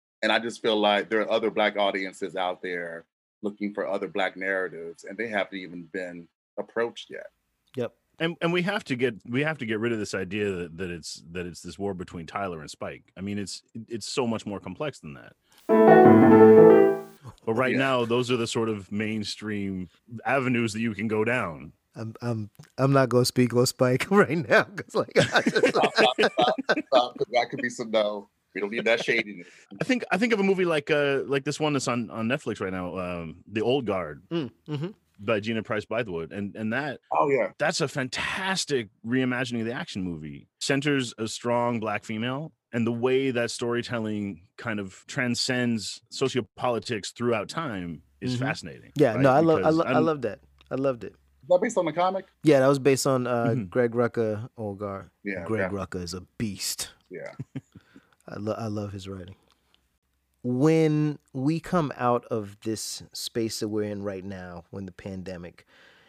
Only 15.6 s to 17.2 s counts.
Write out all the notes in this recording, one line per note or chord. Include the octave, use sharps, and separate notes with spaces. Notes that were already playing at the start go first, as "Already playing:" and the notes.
A3 E4
E3 F#4
A2
A2
A4
A3
E3 A4
G4